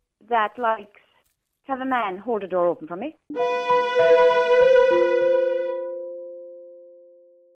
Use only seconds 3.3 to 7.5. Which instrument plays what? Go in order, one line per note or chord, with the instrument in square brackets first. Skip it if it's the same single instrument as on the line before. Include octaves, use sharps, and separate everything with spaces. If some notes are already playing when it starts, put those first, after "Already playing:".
Already playing: [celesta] D4
[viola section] B4 [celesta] F5
[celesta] B5
E5
B5
C5
F4
C5